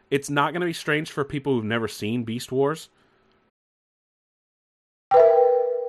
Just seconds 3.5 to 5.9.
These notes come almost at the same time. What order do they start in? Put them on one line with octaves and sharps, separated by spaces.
G5 B4 E5 A#4